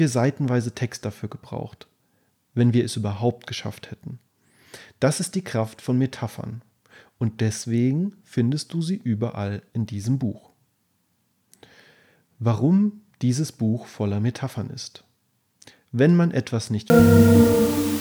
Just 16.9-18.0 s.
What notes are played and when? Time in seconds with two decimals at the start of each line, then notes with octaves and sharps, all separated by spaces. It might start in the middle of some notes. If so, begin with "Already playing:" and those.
Already playing: E3 A#3 A#4
16.99 G2
17.17 A3
17.35 D4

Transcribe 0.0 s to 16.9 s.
wir seitenweise Text dafür gebraucht, wenn wir es überhaupt geschafft hätten. Das ist die Kraft von Metaphern, und deswegen findest du sie überall in diesem Buch. Warum dieses Buch voller Metaphern ist. Wenn man etwas nicht